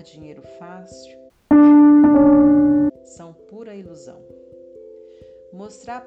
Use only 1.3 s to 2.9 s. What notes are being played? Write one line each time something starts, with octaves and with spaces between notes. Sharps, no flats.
D4
D4
C#4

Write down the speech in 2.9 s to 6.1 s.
são pura ilusão. Mostrar